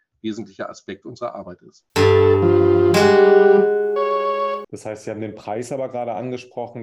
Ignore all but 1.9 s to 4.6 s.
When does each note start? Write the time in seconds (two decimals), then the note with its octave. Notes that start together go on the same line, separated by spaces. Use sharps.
1.96 G2 A4
2.42 F3
2.94 G3 G#3 F#4
3.96 C#5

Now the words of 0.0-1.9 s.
wesentlicher Aspekt unserer Arbeit ist.